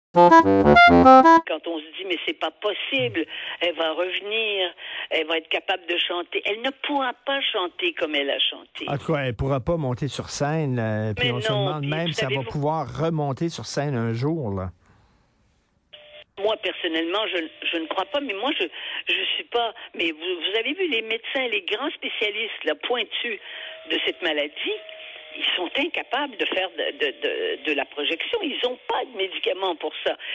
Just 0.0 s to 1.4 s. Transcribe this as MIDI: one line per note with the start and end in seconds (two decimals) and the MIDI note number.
0.16 0.27 53
0.31 0.39 64
0.44 0.61 43
0.63 0.73 38
0.76 0.88 77
0.89 1.02 41
1.04 1.20 60
1.24 1.37 64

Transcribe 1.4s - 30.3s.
quand on se dit, mais c'est pas possible. Elle va revenir. Elle va être capable de chanter. Elle ne pourra pas chanter comme elle a chanté. En tout cas, elle pourra pas monter sur scène. Euh, puis on se demande même si elle va pouvoir remonter sur scène un jour, là. Moi, personnellement, je, je, ne crois pas, mais moi, je je suis pas. Mais vous, vous avez vu les médecins, les grands spécialistes, là, pointus de cette maladie, ils sont incapables de faire de, de, de, la projection. Ils n'ont pas de médicaments pour ça.